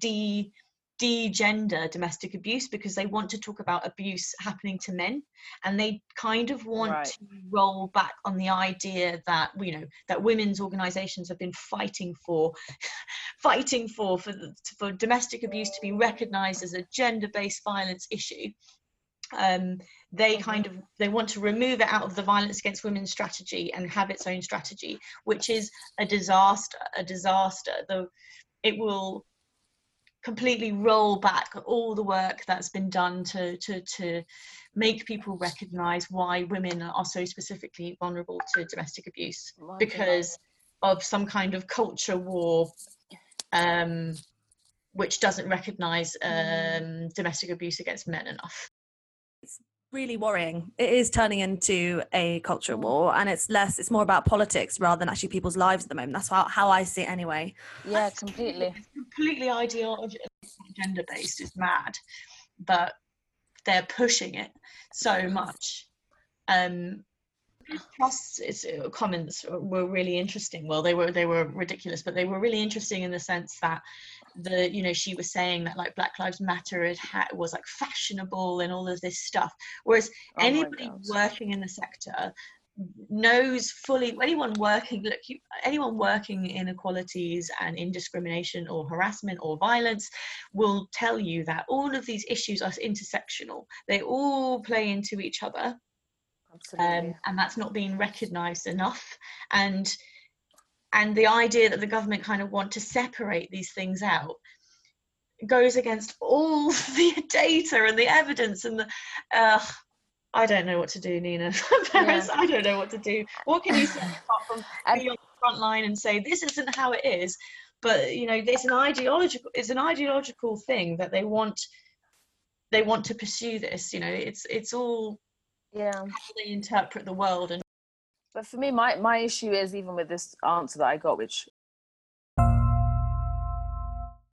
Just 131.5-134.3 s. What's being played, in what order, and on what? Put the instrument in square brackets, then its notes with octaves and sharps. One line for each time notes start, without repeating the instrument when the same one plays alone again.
[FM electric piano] G#1 D#2 A#2 F5 C6 E6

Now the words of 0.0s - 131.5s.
de de-gender domestic abuse because they want to talk about abuse happening to men and they kind of want right. to roll back on the idea that you know that women's organizations have been fighting for fighting for for, for domestic abuse to be recognized as a gender-based violence issue um, they mm-hmm. kind of they want to remove it out of the violence against women strategy and have its own strategy which is a disaster a disaster though it will completely roll back all the work that's been done to to to make people recognize why women are so specifically vulnerable to domestic abuse because of some kind of culture war um, which doesn't recognize um, domestic abuse against men enough really worrying. It is turning into a cultural war, and it's less. It's more about politics rather than actually people's lives at the moment. That's how how I see it anyway. Yeah, completely. It's completely ideology gender based. It's mad, but they're pushing it so much. Um, Truss's uh, comments were really interesting. Well, they were they were ridiculous, but they were really interesting in the sense that the you know she was saying that like Black Lives Matter had, had was like fashionable and all of this stuff, whereas oh anybody working in the sector knows fully anyone working look you, anyone working in inequalities and indiscrimination or harassment or violence will tell you that all of these issues are intersectional. They all play into each other. Um, and that's not being recognized enough. And and the idea that the government kind of want to separate these things out goes against all the data and the evidence and the uh, I don't know what to do, Nina. Parents, yeah. I don't know what to do. What can you say apart from be on the front line and say this isn't how it is? But you know, it's an ideological it's an ideological thing that they want they want to pursue this. You know, it's it's all yeah how they interpret the world and but for me my my issue is even with this answer that i got which